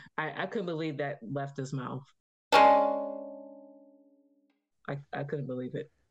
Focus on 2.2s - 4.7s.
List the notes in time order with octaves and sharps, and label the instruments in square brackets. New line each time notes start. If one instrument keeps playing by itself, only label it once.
[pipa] G#3 C#4 D4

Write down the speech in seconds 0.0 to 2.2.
I, I couldn't believe that left his mouth.